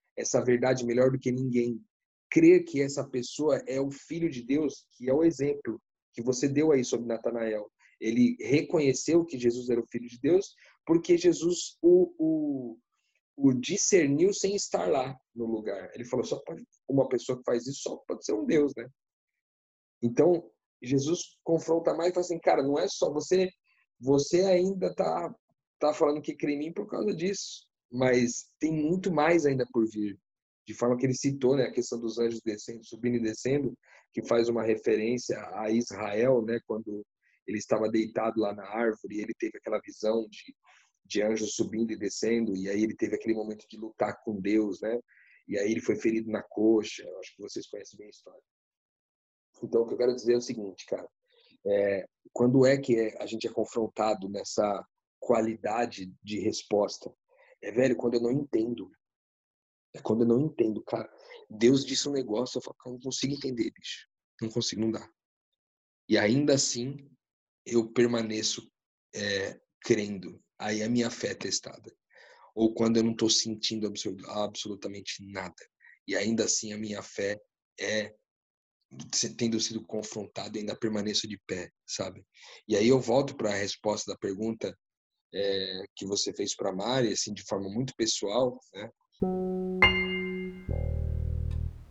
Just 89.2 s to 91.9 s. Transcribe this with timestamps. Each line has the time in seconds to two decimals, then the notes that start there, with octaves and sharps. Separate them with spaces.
89.22 F#3
89.82 C7 F7
90.69 D#1